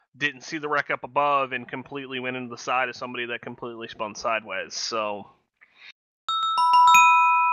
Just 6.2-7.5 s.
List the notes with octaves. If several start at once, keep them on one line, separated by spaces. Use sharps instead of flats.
E6
E6
B5
B5
E6
D#7